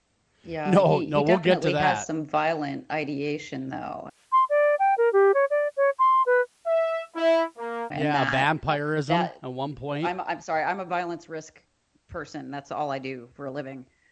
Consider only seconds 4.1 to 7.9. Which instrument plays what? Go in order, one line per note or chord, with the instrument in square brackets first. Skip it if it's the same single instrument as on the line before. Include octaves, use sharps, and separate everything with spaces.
[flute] C6
D5
G5
A#4
G4
C#5
D5
C#5
C6
B4
[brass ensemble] E5
E4
A#3